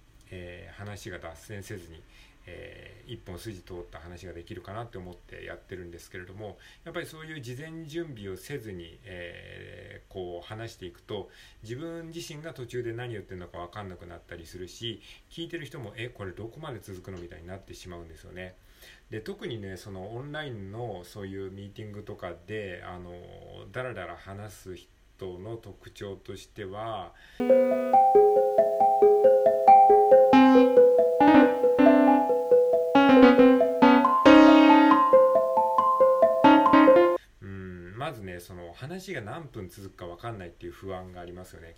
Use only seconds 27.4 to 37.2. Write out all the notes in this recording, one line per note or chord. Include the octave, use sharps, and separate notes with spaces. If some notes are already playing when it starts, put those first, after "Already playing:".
Already playing: B3 G#4
C5
E5
G5
G#4
C5
E5
G5
G#4
C5
E5
G5
G#4
C5
C4 G#5
B4
B4
E5
D4 G#5
D#4
C4 D4
B4
B4
C4 D4
E5
G#5
B4
B4
E5
C#4 G#5
C4
B4
B3 C#4
C4 B4
E5
B3 C#4 A5
C6
C#4 D#4 C5
E5
A5
C6
C5
E5
A5
C6
C5
E5
C#4 D#4 A5
C6
C#4 D#4
C5
F4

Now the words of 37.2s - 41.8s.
うんまずねその話が何分続くか分かんないっていう不安がありますよね。